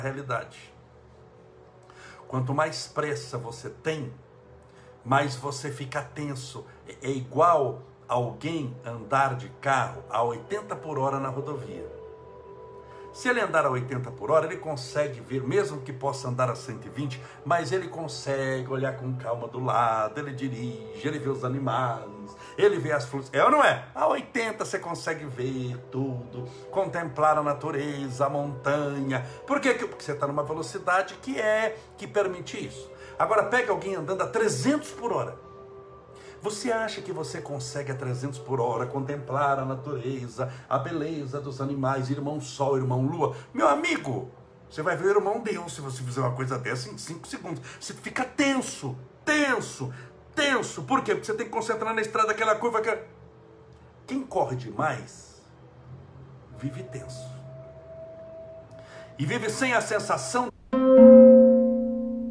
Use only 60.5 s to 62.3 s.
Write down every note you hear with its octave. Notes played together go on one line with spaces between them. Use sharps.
C4
A#3